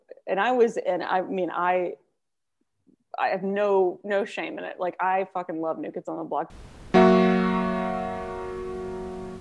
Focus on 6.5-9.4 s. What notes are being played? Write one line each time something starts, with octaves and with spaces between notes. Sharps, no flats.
F#3 A#3 F#4 E5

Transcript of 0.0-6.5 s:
and I was, and I mean, I, I have no no shame in it. Like, I fucking love New Kids on the Block.